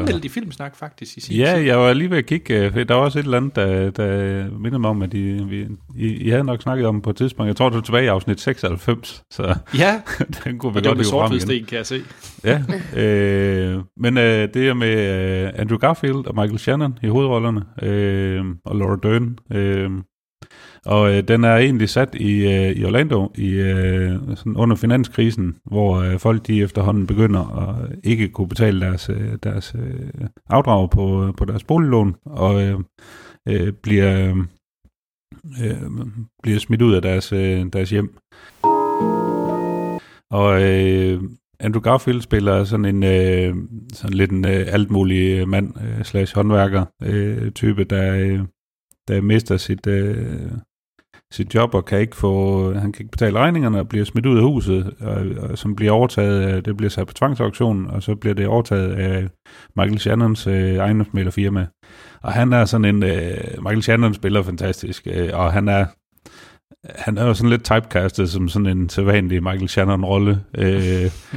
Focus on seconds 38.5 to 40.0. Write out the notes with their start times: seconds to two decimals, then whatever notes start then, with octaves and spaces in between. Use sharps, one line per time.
38.64 D4 E4 G#4 A#5
39.00 F3 A3 A#4
39.28 D4
39.45 F3 D#5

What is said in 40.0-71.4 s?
Og øh, Andrew Garfield spiller sådan en øh, sådan lidt en øh, altmulig mand øh, slash håndværker øh, type, der, øh, der mister sit, øh, sit job og kan ikke få, han kan ikke betale regningerne og bliver smidt ud af huset, og, og som bliver overtaget, af- det bliver sat på tvangsauktion, og så bliver det overtaget af Michael Shannons øh, ejendomsmælerfirma. Og han er sådan en, øh, Michael Shannon spiller fantastisk, øh, og han er han er jo sådan lidt typecastet som sådan en sædvanlig Michael Shannon-rolle, øh,